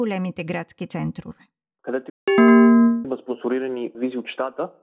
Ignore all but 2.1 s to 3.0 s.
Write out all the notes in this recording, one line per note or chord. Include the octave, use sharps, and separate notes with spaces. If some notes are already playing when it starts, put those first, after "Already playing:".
G4
A#3
A#3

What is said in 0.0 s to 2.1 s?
големите градски центрове? Където